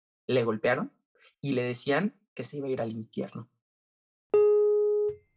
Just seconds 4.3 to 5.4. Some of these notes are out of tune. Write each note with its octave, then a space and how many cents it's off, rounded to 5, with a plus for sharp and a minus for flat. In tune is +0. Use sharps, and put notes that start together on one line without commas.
G#4 +10